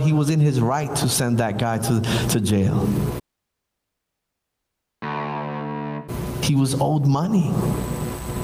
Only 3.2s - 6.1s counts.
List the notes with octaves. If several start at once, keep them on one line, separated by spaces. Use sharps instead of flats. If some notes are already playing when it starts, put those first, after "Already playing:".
D2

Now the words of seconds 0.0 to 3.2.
He was in his right to send that guy to, to jail.